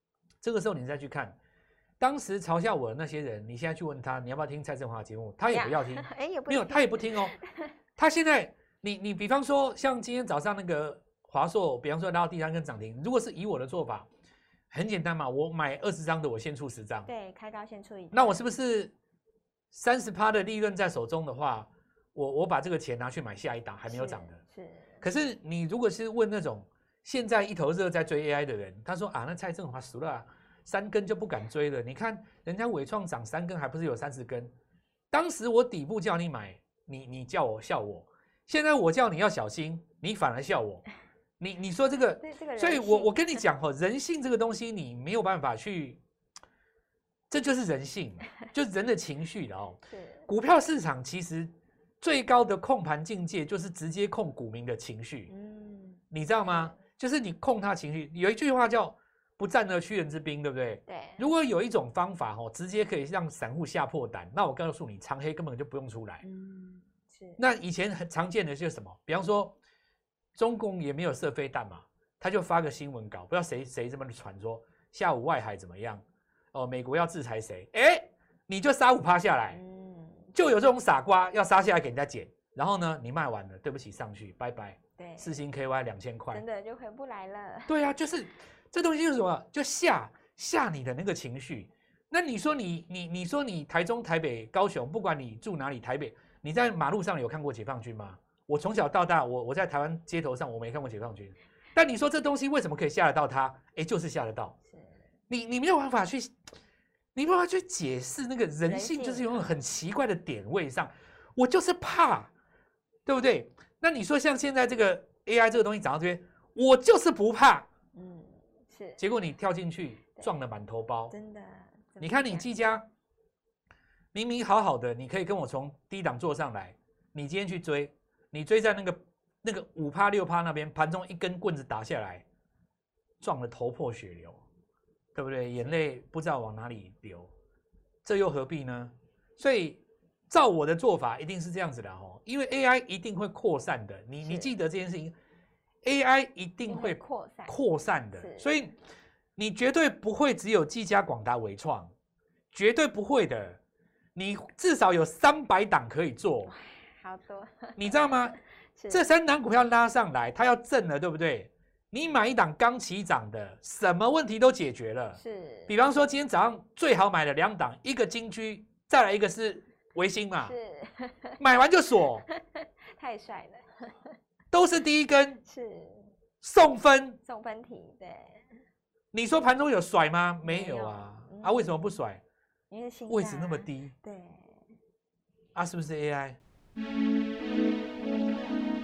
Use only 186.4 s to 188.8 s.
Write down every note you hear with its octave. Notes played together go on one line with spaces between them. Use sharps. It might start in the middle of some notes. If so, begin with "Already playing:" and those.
A3 C#4
A3 C#4
B3 D#4
A3 C#4
B3 D#4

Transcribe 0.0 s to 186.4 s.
这个时候你再去看，当时嘲笑我的那些人，你现在去问他，你要不要听蔡振华的节目？他也不要听， 哎，没有，他也不听哦。他现在，你你比方说，像今天早上那个华硕，比方说拉到第三根涨停，如果是以我的做法，很简单嘛，我买二十张的，我先出十张，对，开高先出一，那我是不是？三十趴的利润在手中的话，我我把这个钱拿去买下一档还没有涨的。是，是。可是你如果是问那种 现在一头热在追 AI 的人，他说啊，那蔡振华熟了，三根就不敢追了。你看人家伟创涨三根，还不是有三十根？当时我底部叫你买，你你叫我笑我，现在我叫你要小心，你反而笑我。你你说这个，这个、所以我我跟你讲哈，人性这个东西你没有办法去。这就是人性，就是人的情绪的哦。股票市场其实最高的控盘境界就是直接控股民的情绪。嗯，你知道吗？就是你控他情绪。有一句话叫“不战而屈人之兵”，对不对？对。如果有一种方法哦，直接可以让散户吓破胆，那我告诉你，长黑根本就不用出来。嗯，是。那以前很常见的就是什么？比方说，中共也没有射飞弹嘛，他就发个新闻稿，不知道谁谁这么传说，下午外海怎么样？哦，美国要制裁谁？哎，你就杀五趴下来，嗯，就有这种傻瓜要杀下来给人家捡，然后呢，你卖完了，对不起，上去，拜拜。对，四星 KY 两千块，真的就回不来了。对啊，就是这东西就是什么？就吓吓你的那个情绪。那你说你你你说你台中、台北、高雄，不管你住哪里，台北你在马路上有看过解放军吗？我从小到大，我我在台湾街头上我没看过解放军。但你说这东西为什么可以吓得到他？哎，就是吓得到。是。你你没有办法去，你没有办法去解释那个人性，就是有种很奇怪的点位上，我就是怕，对不对？那你说像现在这个 AI 这个东西涨到这边，我就是不怕，嗯，是。结果你跳进去撞了满头包，真的。你看你技嘉，明明好好的，你可以跟我从低档坐上来，你今天去追，你追在那个那个五趴六趴那边，盘中一根棍子打下来，撞得头破血流。对不对？眼泪不知道往哪里流，这又何必呢？所以照我的做法，一定是这样子的哦。因为 AI 一定会扩散的，你你记得这件事情，AI 一定会扩散扩散的，所以 你绝对不会只有技嘉、广达、纬创，绝对不会的。你至少有三百档可以做，好多，你知道吗？这三档股票拉上来，它要震了，对不对？你买一档刚起涨的，什么问题都解决了。是，比方说今天早上最好买的两档，一个金居，再来一个是维新嘛。是，买完就锁。太帅了，都是第一根。是，送分。送分题，对。你说盘中有甩吗？没有啊。有啊，为什么不甩？因为位置那么低。对。啊，是不是 AI？